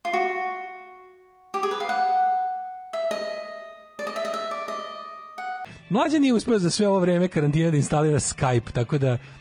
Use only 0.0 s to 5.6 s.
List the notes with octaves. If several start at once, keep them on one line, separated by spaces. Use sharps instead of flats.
F4
F#4
G4
G#4
B4
F5
F#5
E5
D#5
D5
D#5
E5
D#5
E5
D5
D#5
F#5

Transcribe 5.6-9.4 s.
mlađa nije uspio za sve ovo vreme karantina da instalira Skype, tako da